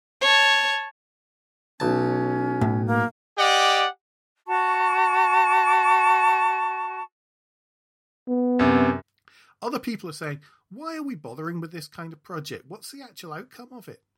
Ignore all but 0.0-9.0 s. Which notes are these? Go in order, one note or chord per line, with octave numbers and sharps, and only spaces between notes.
C#5 A5
B1 C#4 A5
A2
A#3
G4 D5 D#5 F#5
F#4 A5 C#6
B3
F#2 C3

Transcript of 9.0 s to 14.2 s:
Other people are saying, why are we bothering with this kind of project? What's the actual outcome of it?